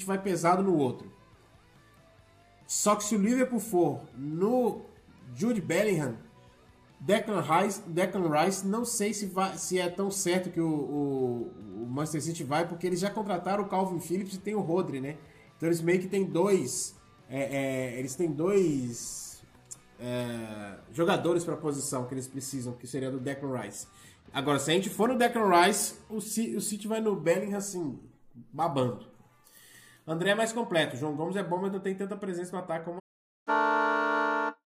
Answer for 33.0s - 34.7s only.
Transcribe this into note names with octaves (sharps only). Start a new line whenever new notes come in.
A3 D4 A#4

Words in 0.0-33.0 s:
vai pesado no outro. Só que se o Liverpool for no Jude Bellingham, Declan Rice, Declan Rice não sei se, vai, se é tão certo que o, o, o, Manchester City vai, porque eles já contrataram o Calvin Phillips e tem o Rodri, né? Então eles meio que tem dois. É, é, eles têm dois é, jogadores para a posição que eles precisam, que seria do Declan Rice. Agora, se a gente for no Declan Rice, o City, o City vai no Bellingham assim, babando. André é mais completo. João Gomes é bom, mas não tem tanta presença no ataque como